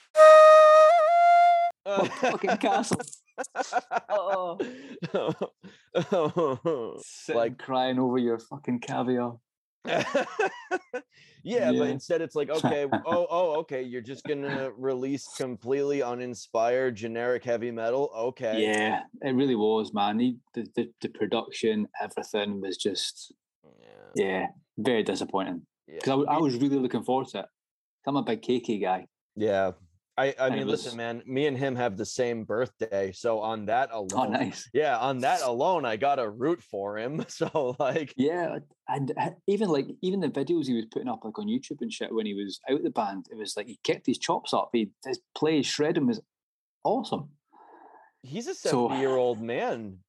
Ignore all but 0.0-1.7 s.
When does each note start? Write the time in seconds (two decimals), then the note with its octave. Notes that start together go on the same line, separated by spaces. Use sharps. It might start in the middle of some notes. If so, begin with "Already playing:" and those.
0.16 D#5
0.90 F5
0.99 D#5
1.08 F5